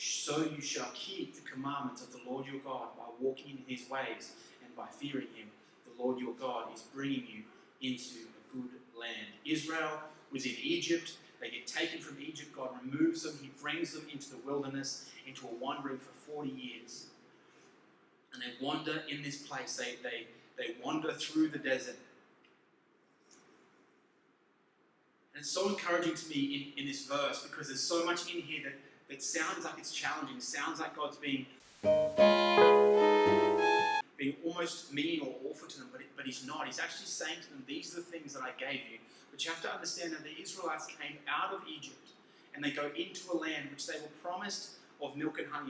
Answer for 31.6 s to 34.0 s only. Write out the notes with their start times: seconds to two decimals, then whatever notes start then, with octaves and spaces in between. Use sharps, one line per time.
31.83 D2 A#4 D#5
32.18 G#3 F4 C#5 D#5 B5
32.58 G#4 B4
32.95 D#4 A4
33.26 G3 E4 F4
33.59 G#5 A5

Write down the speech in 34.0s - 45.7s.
being almost mean or awful to them, but, but he's not. He's actually saying to them, These are the things that I gave you. But you have to understand that the Israelites came out of Egypt and they go into a land which they were promised of milk and honey.